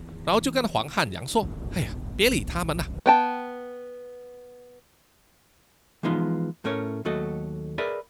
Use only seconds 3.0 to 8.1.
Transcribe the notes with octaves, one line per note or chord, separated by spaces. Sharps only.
B3 G5 A5
E3 F3 G#3 B3 D#4 F4
A2 A3 C#4 A#4 C#5
D#2 F#3 A3 F#4 A4 D#5
G#4 A#4 B4 D5 E5